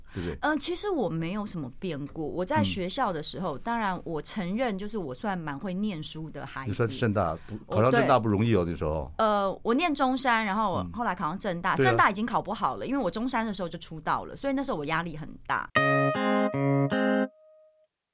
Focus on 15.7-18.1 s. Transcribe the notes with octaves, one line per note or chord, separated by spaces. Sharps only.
C#3 D#5
G#3 C4
C#3
G#3 C4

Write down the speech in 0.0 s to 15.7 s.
对不对？嗯，其实我没有什么变过。我在学校的时候，当然我承认，就是我算蛮会念书的孩子。你说政大不考上正大不容易哦，那时候。呃，我念中山，然后我后来考上正大，正大已经考不好了，因为我中山的时候就出道了，所以那时候我压力很大。